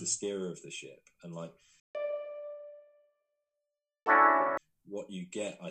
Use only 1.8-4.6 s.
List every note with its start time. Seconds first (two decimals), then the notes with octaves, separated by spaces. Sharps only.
1.95 D5
4.06 C#4 D4 E4 F#4 A4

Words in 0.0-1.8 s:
Mm. steerer of the ship. And like